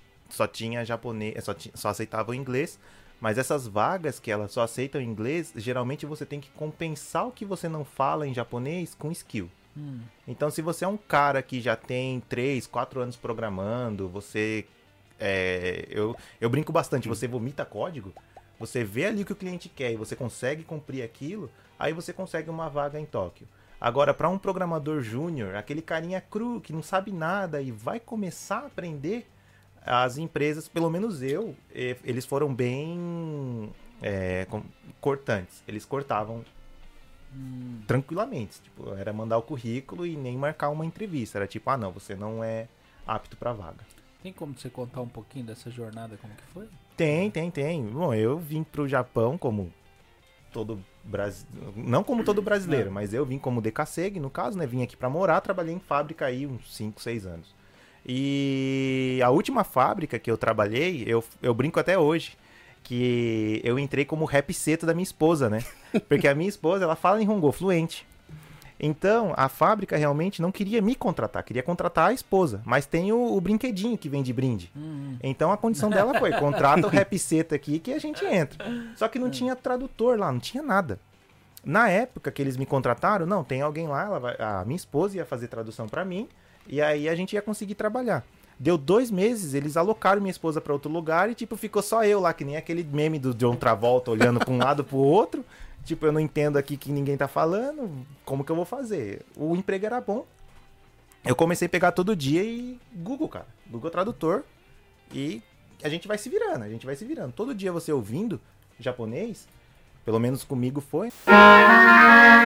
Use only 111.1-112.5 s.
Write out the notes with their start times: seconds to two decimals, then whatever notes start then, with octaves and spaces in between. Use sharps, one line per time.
111.28 G#3 A#4
111.58 F4
111.68 A#3 F#4
111.86 F4
111.97 D#4
112.08 C#4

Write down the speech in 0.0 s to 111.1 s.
só tinha japonês, só, só aceitavam inglês, mas essas vagas que elas só aceitam inglês, geralmente você tem que compensar o que você não fala em japonês com skill. Hum, Então, se você é um cara que já tem 3, 4 anos programando, você. é, eu, eu brinco bastante, você vomita código, você vê ali o que o cliente quer e você consegue cumprir aquilo, aí você consegue uma vaga em Tóquio. Agora, para um programador júnior, aquele carinha cru que não sabe nada e vai começar a aprender, as empresas, pelo menos eu, eh, eles foram bem é, cortantes. Eles cortavam Hum, tranquilamente. Tipo, era mandar o currículo e nem marcar uma entrevista. Era tipo, ah, não, você não é apto pra vaga. tem como você contar um pouquinho dessa jornada, como que foi? Tem, tem, tem. Bom, eu vim pro Japão como todo brasileiro. Não como todo brasileiro, Não. mas eu vim como DKSEG, no caso, né? Vim aqui pra morar, trabalhei em fábrica aí uns 5, 6 anos. E a última fábrica que eu trabalhei, eu, eu brinco até hoje, que eu entrei como rap seto da minha esposa, né? Porque a minha esposa, ela fala em Hongo fluente. Então, a fábrica realmente não queria me contratar, queria contratar a esposa. Mas tem o, o brinquedinho que vem de brinde. Hum, Então a condição dela foi: contrata o rap seta aqui que a gente entra. Só que não tinha tradutor lá, não tinha nada. Na época que eles me contrataram, não, tem alguém lá, vai- a minha esposa ia fazer tradução pra mim, e aí a gente ia conseguir trabalhar. Deu dois meses, eles alocaram minha esposa pra outro lugar e, tipo, ficou só eu lá, que nem aquele meme do John Travolta olhando pra um lado pro outro. Tipo, eu não entendo aqui que ninguém tá falando, como que eu vou fazer? O emprego era bom. Eu comecei a pegar todo dia e Google, cara. Google Tradutor. E a gente vai se virando, a gente vai se virando. Todo dia você ouvindo japonês, pelo menos comigo foi,